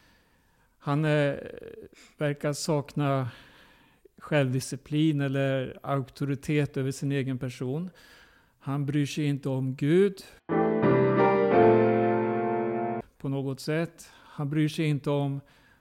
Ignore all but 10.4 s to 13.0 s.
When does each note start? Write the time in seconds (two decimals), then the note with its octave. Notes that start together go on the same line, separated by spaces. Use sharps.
10.49 E3 A3 D4 G4
10.82 C3 E3 G3 D4
11.17 G3 D4 G4 A#4
11.51 A#2 A3 C4 F4 A4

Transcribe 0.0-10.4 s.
Han eh, verkar sakna självdisciplin eller auktoritet över sin egen person. Han bryr sig inte om Gud